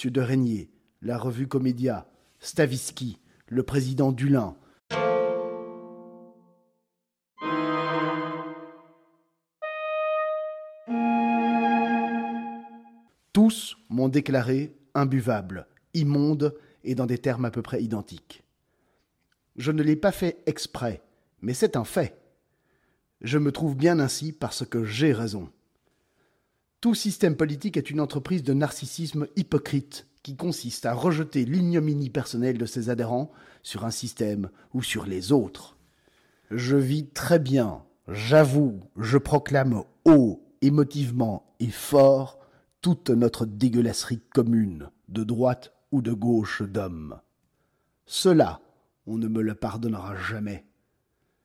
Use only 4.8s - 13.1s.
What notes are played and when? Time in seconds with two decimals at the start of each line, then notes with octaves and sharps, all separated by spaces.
4.91 F3 A3 A#3
7.41 D#3 E3 D#4 C6
9.63 D#5
10.88 A#3 G#5